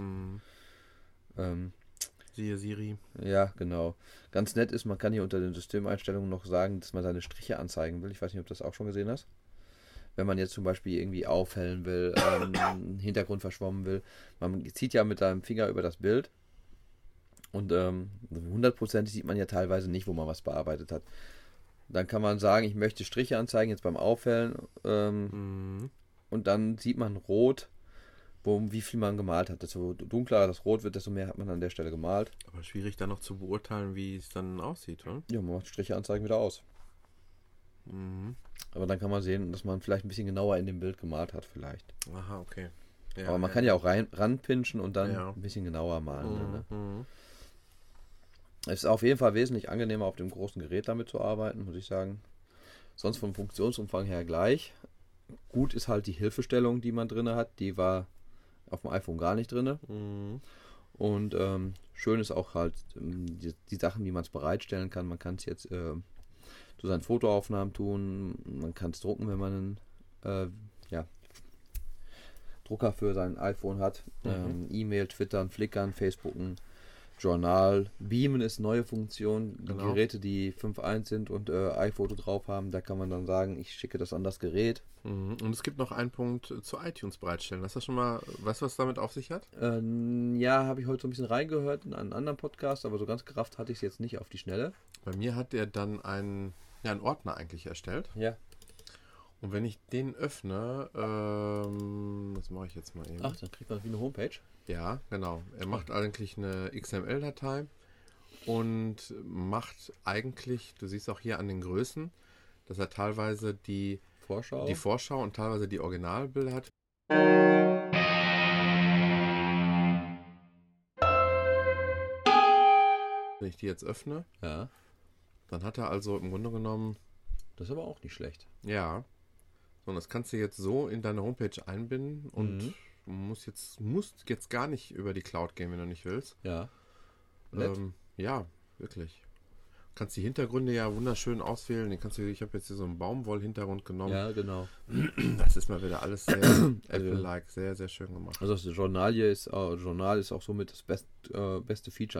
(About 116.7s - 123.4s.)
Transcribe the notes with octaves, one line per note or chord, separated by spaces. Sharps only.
D#3 F#3
F2 D#5
F2 C5 E5
G#4 G5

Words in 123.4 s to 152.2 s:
Wenn ich die jetzt öffne, ja. Dann hat er also im Grunde genommen, Das ist aber auch nicht schlecht. ja, so, und das kannst du jetzt so in deine Homepage einbinden und Mhm. Musst jetzt, musst jetzt gar nicht über die Cloud gehen, wenn du nicht willst. Ja. Ähm, ja, wirklich. Kannst die Hintergründe ja wunderschön auswählen. Den kannst du, ich habe jetzt hier so einen Baumwoll-Hintergrund genommen. ja, genau. Das ist mal wieder alles sehr Apple-like, sehr, sehr schön gemacht. Also das Journal hier ist, äh, Journal ist auch somit das best, äh, beste Feature